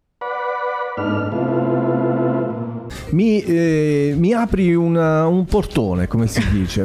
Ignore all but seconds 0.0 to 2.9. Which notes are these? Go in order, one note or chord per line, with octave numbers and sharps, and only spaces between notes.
B4 D5 F#5 B5
G#2 A3 B3 D4 D#4 F6
C3 A3 B3 E4 F4
A#2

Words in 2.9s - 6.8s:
mi, eh, mi apri una- un portone, come si dice.